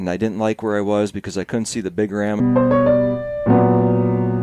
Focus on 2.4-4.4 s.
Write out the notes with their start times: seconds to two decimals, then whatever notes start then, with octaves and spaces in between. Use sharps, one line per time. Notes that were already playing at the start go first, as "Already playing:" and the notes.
Already playing: B2 G3
2.56 C5
2.71 C#5
2.86 D5
3.46 A#2 F#3 B3